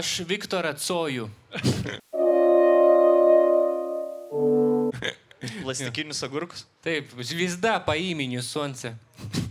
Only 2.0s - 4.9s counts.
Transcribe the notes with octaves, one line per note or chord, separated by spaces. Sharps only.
C#4 F4 D5 D#5
D3 B3 A4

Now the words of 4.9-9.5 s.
Plastikinius agurkus? Taip, žvizda paiminių sonce.